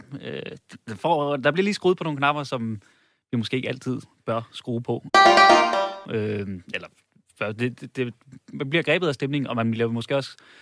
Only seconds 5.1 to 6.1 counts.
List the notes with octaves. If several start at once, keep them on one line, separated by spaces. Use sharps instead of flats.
G4
G3 F4
G4
A#3 D#4 F4
G3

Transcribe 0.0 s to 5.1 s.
Øh, der, får, der bliver lige skruet på nogle knapper, som vi måske ikke altid bør skrue på.